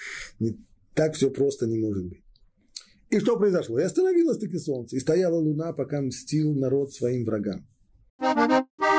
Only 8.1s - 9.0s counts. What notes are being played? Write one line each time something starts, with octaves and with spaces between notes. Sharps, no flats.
C4 D#4
A#3 D4
C4 D#4
D#4 G4